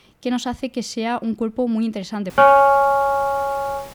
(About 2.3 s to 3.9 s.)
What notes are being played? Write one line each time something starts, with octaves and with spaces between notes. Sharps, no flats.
C#5 G#5 C#6 F6